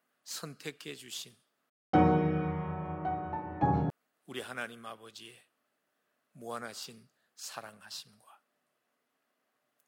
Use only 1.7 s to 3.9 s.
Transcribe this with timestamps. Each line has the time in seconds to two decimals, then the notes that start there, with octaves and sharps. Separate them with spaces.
1.93 E2 D#3 F#3 F#5
3.05 F#5
3.33 A5
3.61 E1 D#2 C#3 F#3 G#5